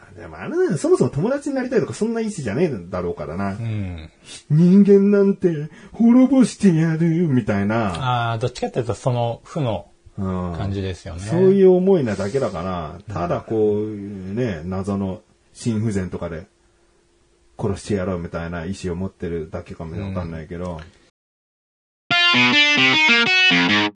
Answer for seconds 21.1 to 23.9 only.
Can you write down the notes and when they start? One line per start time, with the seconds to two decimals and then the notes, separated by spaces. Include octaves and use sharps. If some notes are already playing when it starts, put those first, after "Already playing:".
22.11 F4
22.34 B2
22.53 D4
22.78 C3
22.93 D#4
23.08 A#3
23.27 F#4
23.51 F2
23.69 G#2